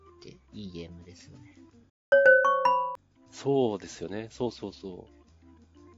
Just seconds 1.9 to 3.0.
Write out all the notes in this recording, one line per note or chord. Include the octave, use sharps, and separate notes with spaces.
C#5
C5
C#6
B5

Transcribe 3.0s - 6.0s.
そうですよね。そうそうそう。